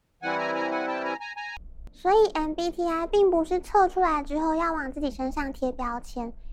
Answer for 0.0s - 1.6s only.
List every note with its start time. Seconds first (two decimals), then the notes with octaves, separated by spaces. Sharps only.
0.22 E3 G3 C4 E4 F#5 G#5
0.38 G#5 A#5
0.55 G#5 A#5
0.71 F#5 G#5
0.88 G5 A5
1.04 G#5 A#5
1.20 G#5 A#5
1.36 G#5 A#5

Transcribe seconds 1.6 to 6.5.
所以 MBTI 并不是测出来之后要往自己身上贴标签。